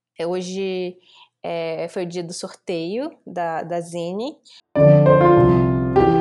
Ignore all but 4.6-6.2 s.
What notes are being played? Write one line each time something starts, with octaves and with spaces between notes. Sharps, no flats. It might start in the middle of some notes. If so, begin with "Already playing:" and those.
F2 D3 F3 D5
C5
F4
C2 C3 F3
E3 G4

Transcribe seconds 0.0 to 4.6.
hoje é, foi o dia do sorteio da, da Zine,